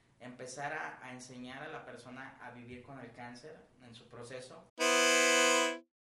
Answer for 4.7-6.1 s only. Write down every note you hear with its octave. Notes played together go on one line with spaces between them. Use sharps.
B3 E4 C5